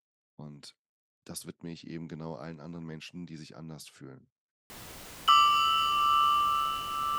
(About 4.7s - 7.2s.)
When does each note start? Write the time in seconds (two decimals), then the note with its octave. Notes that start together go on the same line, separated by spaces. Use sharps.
5.28 D6 E6 F#7